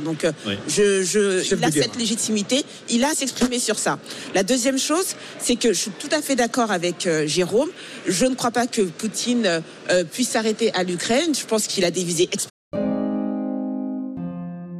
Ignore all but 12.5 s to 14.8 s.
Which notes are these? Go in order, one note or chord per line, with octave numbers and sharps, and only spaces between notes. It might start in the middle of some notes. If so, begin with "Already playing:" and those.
G#3 C4 D#4 D5
F3